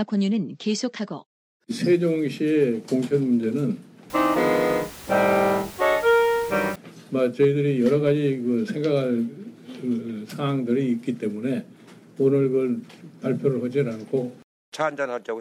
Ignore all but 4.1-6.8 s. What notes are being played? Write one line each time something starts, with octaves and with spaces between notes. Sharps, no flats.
E3 C4 D4 D#4
D3 D#3 F3 G#3 B3
A2 C3 D#3 G3
D4 F#4 G#4 A4 C#5 D#5
A#4
G2 D#3 E3 F#3 G3